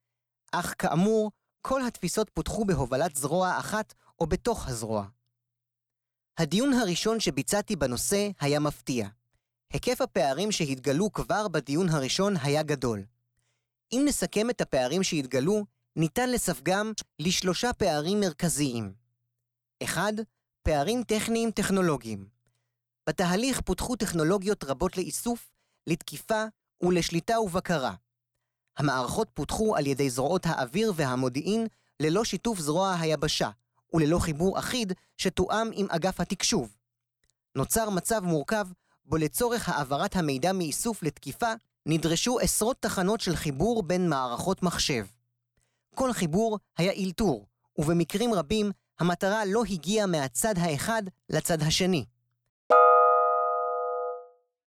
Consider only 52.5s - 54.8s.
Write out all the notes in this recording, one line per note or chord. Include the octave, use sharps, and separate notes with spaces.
B4 D#5 F5 G#5 D#6 F6